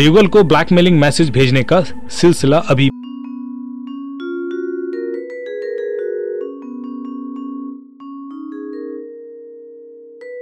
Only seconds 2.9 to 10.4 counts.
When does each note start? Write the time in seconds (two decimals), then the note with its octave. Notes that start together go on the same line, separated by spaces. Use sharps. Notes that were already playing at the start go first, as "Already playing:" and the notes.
Already playing: B3
3.03 C#4
3.24 B3
3.87 C#4
4.20 F4
4.51 F#4
4.93 A#4
5.14 B4
5.30 B4
5.46 G#4
5.62 A#4
5.78 G#4
5.99 F#4
6.41 C#4
6.62 B3
6.84 C#4
7.05 C#4
7.36 C#4
8.00 C#4
8.31 D#4
8.52 G#4
8.73 A#4
10.21 B4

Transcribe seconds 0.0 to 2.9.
युगल को ब्लैकमेलिंग मैसेज भेजने का सिलसिला अभी